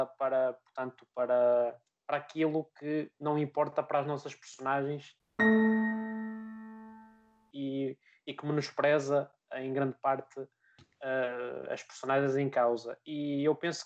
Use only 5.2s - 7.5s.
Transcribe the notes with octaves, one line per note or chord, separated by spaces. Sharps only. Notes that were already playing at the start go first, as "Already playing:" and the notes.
A3 A#6